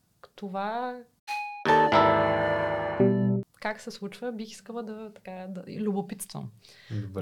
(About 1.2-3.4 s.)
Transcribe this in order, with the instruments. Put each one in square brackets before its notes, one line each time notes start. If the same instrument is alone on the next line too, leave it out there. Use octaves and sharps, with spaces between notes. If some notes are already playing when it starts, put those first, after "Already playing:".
[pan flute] G#5
[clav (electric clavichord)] D#2 A5 [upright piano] D#4 A4 [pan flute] D5
[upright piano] G#1 D#2 A#5 [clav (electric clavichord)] E3 E4 A4
[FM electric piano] B2 G3